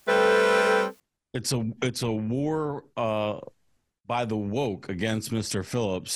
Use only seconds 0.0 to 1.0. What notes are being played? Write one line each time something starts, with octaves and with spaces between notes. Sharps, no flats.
G3 A3 C4 A4 B4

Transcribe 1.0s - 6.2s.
It's a it's a war uh, by the woke against Mr. Phillips.